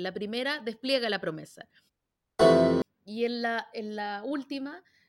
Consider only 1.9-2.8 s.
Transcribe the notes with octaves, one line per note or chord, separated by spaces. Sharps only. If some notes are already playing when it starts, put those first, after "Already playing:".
F2 C3 E3 A3 F#4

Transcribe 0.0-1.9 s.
La primera despliega la promesa.